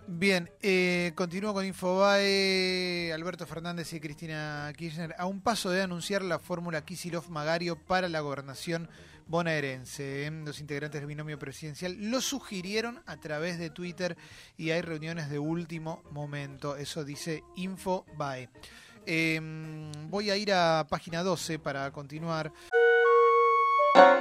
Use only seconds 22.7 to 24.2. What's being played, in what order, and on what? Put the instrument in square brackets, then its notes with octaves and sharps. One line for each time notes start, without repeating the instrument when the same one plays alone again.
[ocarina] A#4 [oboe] F#5
[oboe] C#6
[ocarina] D5
[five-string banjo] C4 C#5 F#5 [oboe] F4 [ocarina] A#5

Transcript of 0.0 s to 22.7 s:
Bien, eh, continúo con Infobae. Alberto Fernández y Cristina Kirchner a un paso de anunciar la fórmula Kisilov-Magario para la gobernación bonaerense. ¿eh? Los integrantes del binomio presidencial lo sugirieron a través de Twitter y hay reuniones de último momento. Eso dice Infobae. Eh, voy a ir a página 12 para continuar.